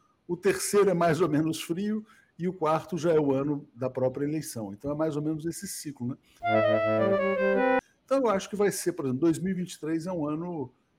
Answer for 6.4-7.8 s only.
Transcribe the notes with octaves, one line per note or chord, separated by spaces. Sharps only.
A2 F5
E5
A2 D#5
E5
A2
G3 D5
D5
G3 C#5
G3 C5
C4 B4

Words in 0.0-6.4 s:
o terceiro é mais ou menos frio e o quarto já é o ano da própria eleição. Então é mais ou menos esse ciclo, né?